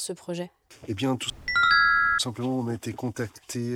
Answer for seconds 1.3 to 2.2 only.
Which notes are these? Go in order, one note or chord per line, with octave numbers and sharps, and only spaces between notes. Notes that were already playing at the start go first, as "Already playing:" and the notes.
B6
F6
E6
G#6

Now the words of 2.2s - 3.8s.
simplement, on a été contacté